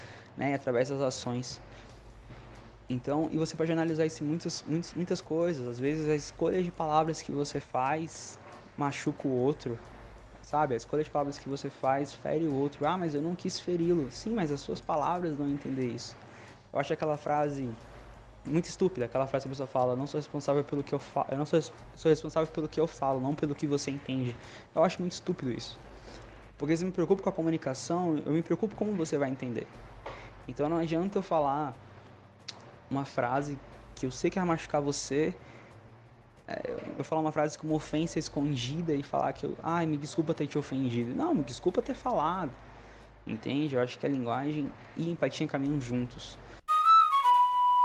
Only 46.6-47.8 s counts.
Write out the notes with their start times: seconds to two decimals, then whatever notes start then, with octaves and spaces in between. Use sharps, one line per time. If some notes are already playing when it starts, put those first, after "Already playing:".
46.69 D#6
46.84 E6
47.00 D#6
47.11 C#6
47.23 B5
47.34 B5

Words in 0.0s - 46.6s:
né, através das ações. Então, e você pode analisar isso em muitas, muitas, muitas coisas. Às vezes a escolha de palavras que você faz machuca o outro, sabe? A escolha de palavras que você faz fere o outro. Ah, mas eu não quis feri-lo. Sim, mas as suas palavras não entender isso. Eu acho aquela frase muito estúpida, aquela frase que a pessoa fala, não sou responsável pelo que eu falo, eu não sou, sou responsável pelo que eu falo, não pelo que você entende. Eu acho muito estúpido isso. Porque se eu me preocupo com a comunicação, eu me preocupo como você vai entender. Então não adianta eu falar uma frase que eu sei que vai machucar você. É, eu falar uma frase como ofensa escondida e falar que eu, ai, me desculpa ter te ofendido. Não, me desculpa ter falado. Entende? Eu acho que a linguagem e a empatia caminham juntos.